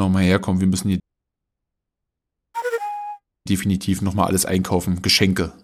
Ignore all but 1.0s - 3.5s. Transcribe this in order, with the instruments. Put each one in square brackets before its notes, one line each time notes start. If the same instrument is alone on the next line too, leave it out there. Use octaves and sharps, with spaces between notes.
[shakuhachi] A#5
B4
A#4
G#5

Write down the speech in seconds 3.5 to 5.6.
definitiv nochmal alles einkaufen. Geschenke.